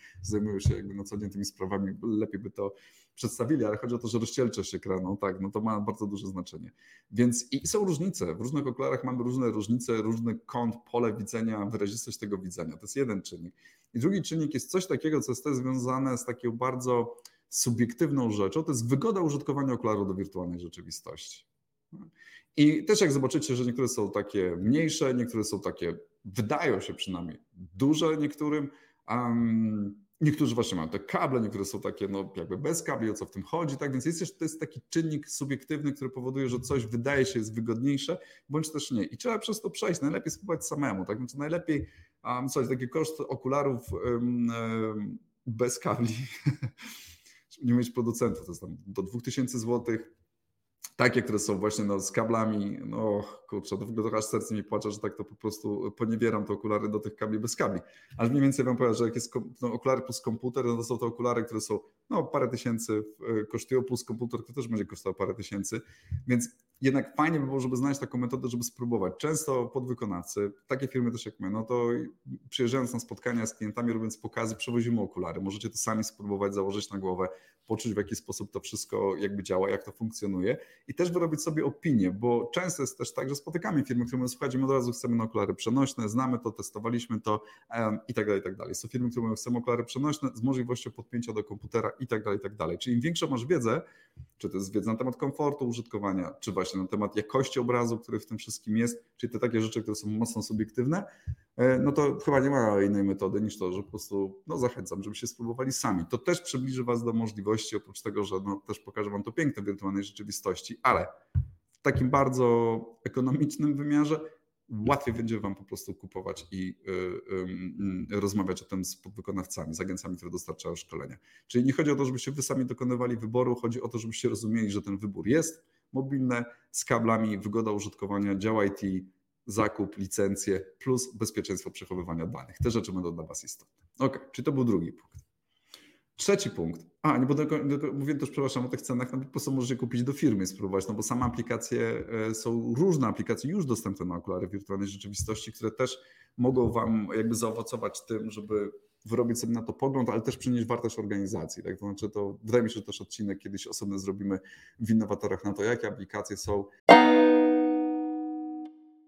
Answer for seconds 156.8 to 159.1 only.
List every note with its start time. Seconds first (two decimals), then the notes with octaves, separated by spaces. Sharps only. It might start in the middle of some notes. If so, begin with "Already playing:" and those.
156.89 B3 D#4 F5